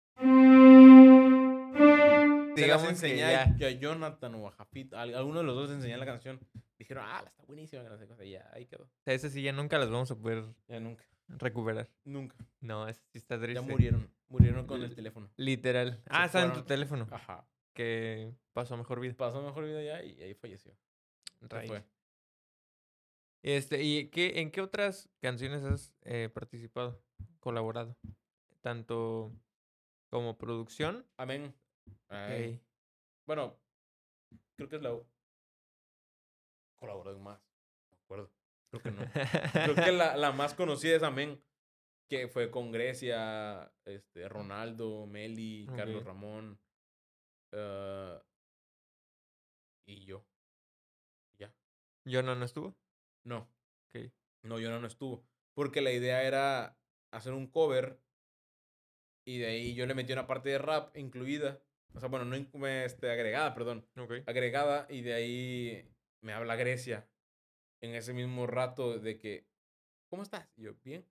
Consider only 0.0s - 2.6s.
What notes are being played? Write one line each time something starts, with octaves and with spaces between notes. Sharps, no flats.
C4
D4